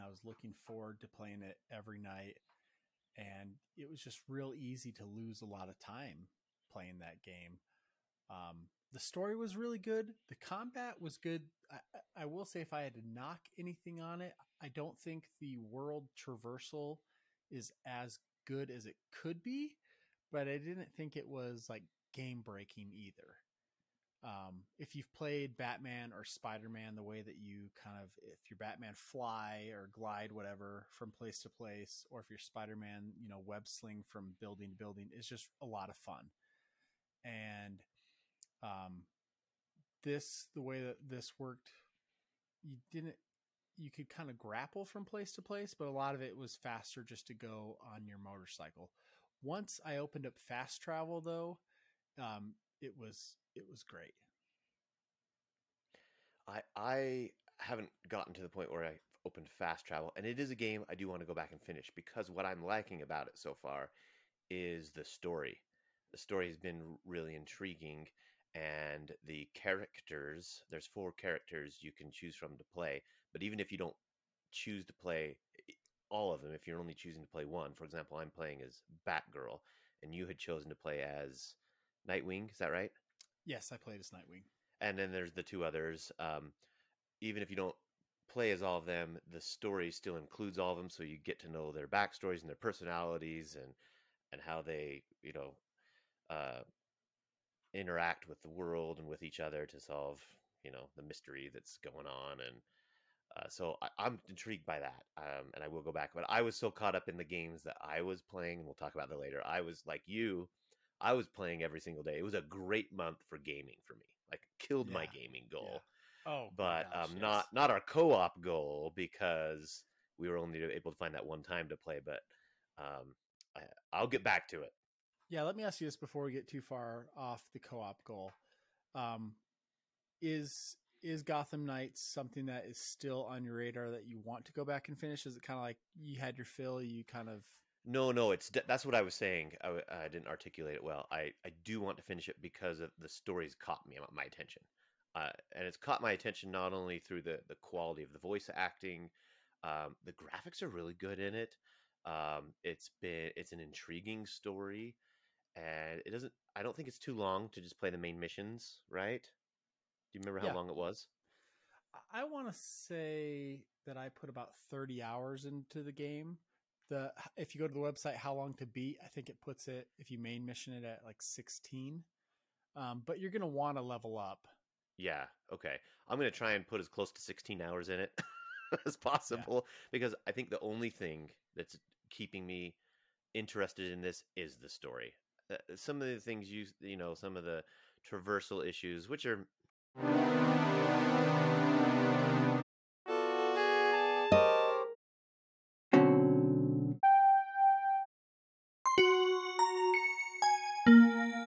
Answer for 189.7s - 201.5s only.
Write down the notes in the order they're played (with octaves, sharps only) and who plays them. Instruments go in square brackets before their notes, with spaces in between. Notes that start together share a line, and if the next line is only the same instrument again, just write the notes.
[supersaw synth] C3 D#3 B3 D4
[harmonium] B3 F4 D5 [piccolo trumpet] F#4 [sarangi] A4
[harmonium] B3 D5 [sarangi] G#4
[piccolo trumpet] A5
[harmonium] G4 C5 C#5 [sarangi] A#4 [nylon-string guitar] D#5
[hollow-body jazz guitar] B2 D3 F#3 C4 C#4 F#4
[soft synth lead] G5
[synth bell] C6
F#4
A#5
C#7
G#5
A#3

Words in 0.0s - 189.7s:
I was looking forward to playing it every night. And it was just real easy to lose a lot of time playing that game. Um, the story was really good. The combat was good. I, I- will say, if I had to knock anything on it, I don't think the world traversal is as good as it could be, but I didn't think it was like game breaking either. Um, if you've played Batman or Spider Man, the way that you kind of, if you're Batman, fly or glide, whatever, from place to place, or if you're Spider Man, you know, web sling from building to building, is just a lot of fun. And um, this, the way that this worked you didn't you could kind of grapple from place to place, but a lot of it was faster just to go on your motorcycle. Once I opened up fast travel though, um, it was it was great. I I haven't gotten to the point where I opened fast travel, and it is a game I do want to go back and finish because what I'm liking about it so far is the story. The story has been really intriguing, and the characters. There's four characters you can choose from to play, but even if you don't choose to play all of them, if you're only choosing to play one, for example, I'm playing as Batgirl, and you had chosen to play as Nightwing. Is that right? Yes, I played as Nightwing. And then there's the two others. Um, even if you don't play as all of them, the story still includes all of them, so you get to know their backstories and their personalities and and how they, you know, uh, interact with the world and with each other to solve, you know, the mystery that's going on. And uh, so I, am intrigued by that, um, and I will go back. But I was so caught up in the games that I was playing, and we'll talk about that later. I was like you. I was playing every single day. It was a great month for gaming for me. Like killed yeah. my gaming goal. Yeah Oh, but gosh, um, yes. not not our co-op goal because we were only able to find that one time to play. But um, I, I'll get back to it. Yeah, let me ask you this before we get too far off the co-op goal. Um, is is Gotham Knights something that is still on your radar that you want to go back and finish? Is it kind of like you had your fill, you kind of no, no, it's that's what I was saying. I, I, didn't articulate it well. I, I do want to finish it because of the stories caught me my attention uh, and it's caught my attention not only through the the quality of the voice acting, um, the graphics are really good in it. Um, it's been it's an intriguing story, and it doesn't. I don't think it's too long to just play the main missions. Right? Do you remember how Yeah. long it was? I want to say that I put about 30 hours into the game. The if you go to the website how long to beat, I think it puts it if you main mission it at like 16. Um, but you're going to want to level up. Yeah. Okay. I'm gonna try and put as close to 16 hours in it as possible because I think the only thing that's keeping me interested in this is the story. Uh, some of the things you you know, some of the traversal issues, which are